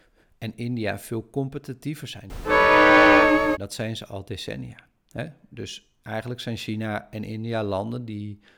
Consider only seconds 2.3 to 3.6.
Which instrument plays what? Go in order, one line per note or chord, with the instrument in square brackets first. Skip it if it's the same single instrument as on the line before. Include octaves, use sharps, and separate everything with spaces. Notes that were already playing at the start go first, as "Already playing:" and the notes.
[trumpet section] G3 G4 B4 [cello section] D#4 [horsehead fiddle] A4 C#5